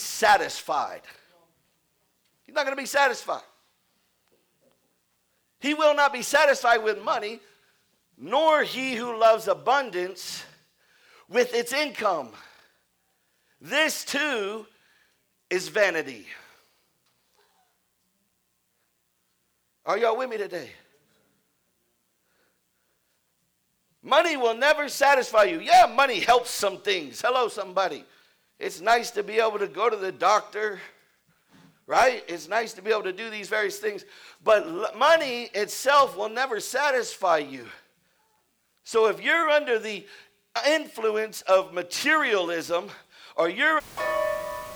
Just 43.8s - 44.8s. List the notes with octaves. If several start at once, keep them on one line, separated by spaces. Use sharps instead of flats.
D5 D#5 B5 C#6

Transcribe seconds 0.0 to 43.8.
satisfied. He's not going to be satisfied. He will not be satisfied with money, nor he who loves abundance with its income. This too is vanity. Are y'all with me today? Money will never satisfy you. Yeah, money helps some things. Hello, somebody. It's nice to be able to go to the doctor, right? It's nice to be able to do these various things. But money itself will never satisfy you. So if you're under the influence of materialism, or you're